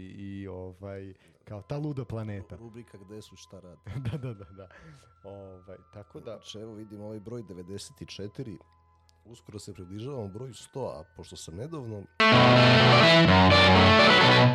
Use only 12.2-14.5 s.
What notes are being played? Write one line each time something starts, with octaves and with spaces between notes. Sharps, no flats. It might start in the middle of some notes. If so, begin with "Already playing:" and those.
Already playing: A3
B2
A3
B2
D5
E3 E5
F#2
F#2 D5
A3
F#3 D5
B4
B2 A4
B4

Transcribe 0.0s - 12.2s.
i ovaj kao ta luda planeta. Rubrika gde su šta rade. da, da, da, da. Ovaj tako da Znači, evo vidimo ovaj broj 94. Uskoro se približavamo broju 100, a pošto sam nedavno